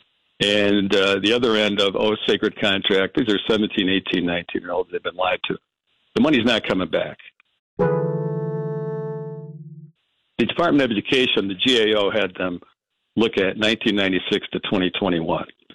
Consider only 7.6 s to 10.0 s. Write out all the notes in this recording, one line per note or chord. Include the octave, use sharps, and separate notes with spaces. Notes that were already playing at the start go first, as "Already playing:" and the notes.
D3 E3 F3 A3 G#4 B4